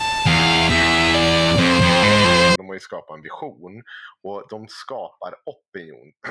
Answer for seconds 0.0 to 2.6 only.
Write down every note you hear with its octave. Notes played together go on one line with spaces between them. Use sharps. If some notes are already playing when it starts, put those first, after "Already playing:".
Already playing: A5
E2 F5
E2 E5
D5
F2 C5
F2
G#2
F2